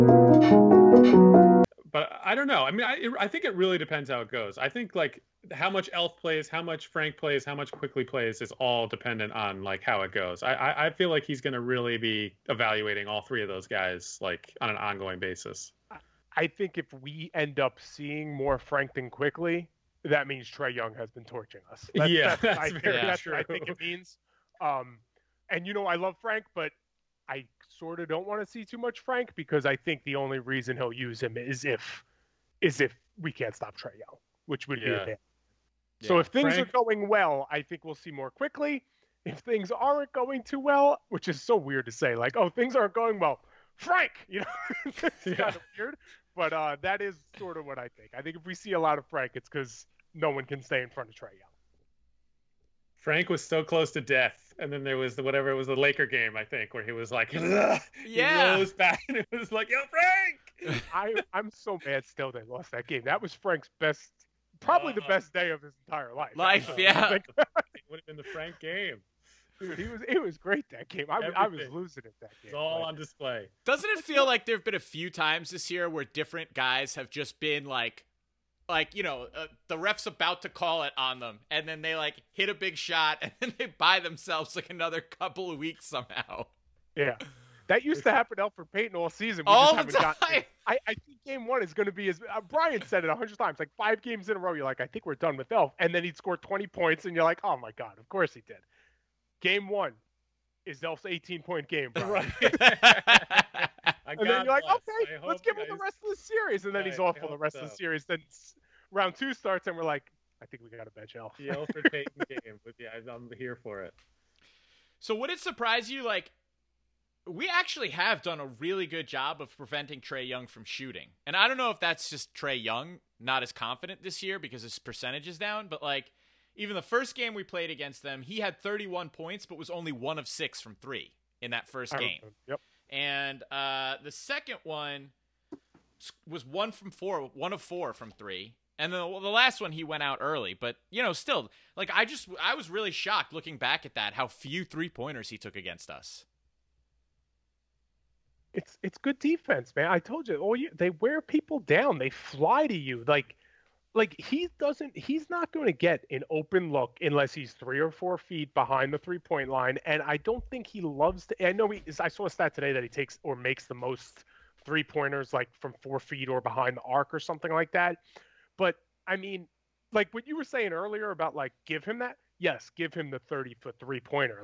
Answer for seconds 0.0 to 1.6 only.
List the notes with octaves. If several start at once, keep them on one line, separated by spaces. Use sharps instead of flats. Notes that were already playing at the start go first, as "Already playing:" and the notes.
Already playing: B2 A#3 B3
F4
D#4
G#3
F#4
B3
F#3
F4